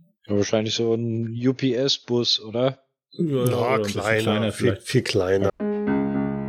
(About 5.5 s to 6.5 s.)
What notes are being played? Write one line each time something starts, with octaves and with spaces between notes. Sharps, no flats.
G#3
C#2
C#2